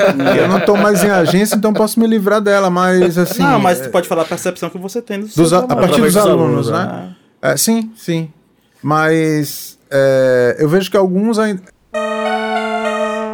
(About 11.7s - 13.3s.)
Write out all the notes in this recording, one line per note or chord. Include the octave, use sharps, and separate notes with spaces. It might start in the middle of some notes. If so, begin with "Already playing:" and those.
A3 D#5
F#5
F5
D#5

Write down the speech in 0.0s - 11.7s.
eu não tô mais em agência, então posso me livrar dela, mas assim. Não, mas tu pode falar a percepção que você tem dos, dos a, a partir dos, dos alunos, alunos, né? É, sim, sim. Mas é, eu vejo que alguns ainda.